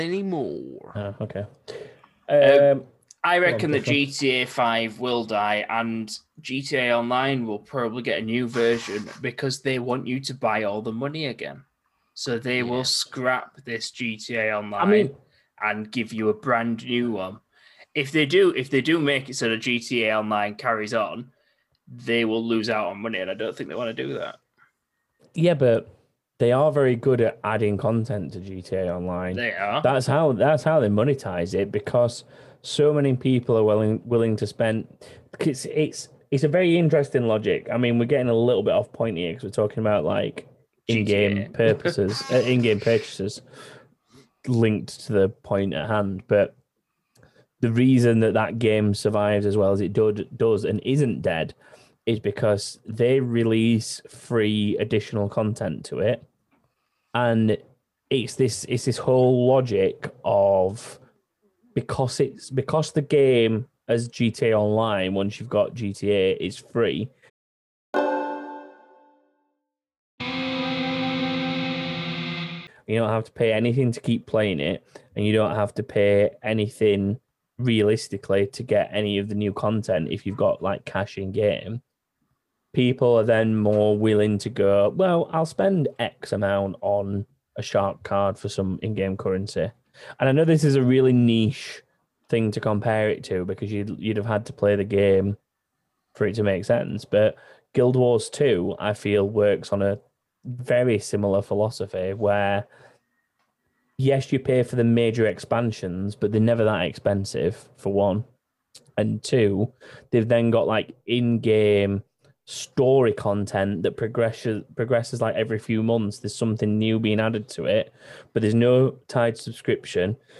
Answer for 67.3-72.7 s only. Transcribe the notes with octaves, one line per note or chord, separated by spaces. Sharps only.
D4 C5 A5
E3 F3 B3 C4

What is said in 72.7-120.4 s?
You don't have to pay anything to keep playing it, and you don't have to pay anything realistically to get any of the new content if you've got like cash in game. People are then more willing to go, well, I'll spend X amount on a shark card for some in game currency. And I know this is a really niche thing to compare it to because you'd, you'd have had to play the game for it to make sense. But Guild Wars 2, I feel, works on a very similar philosophy where, yes, you pay for the major expansions, but they're never that expensive, for one. And two, they've then got like in game story content that progresses progresses like every few months. There's something new being added to it, but there's no tied subscription,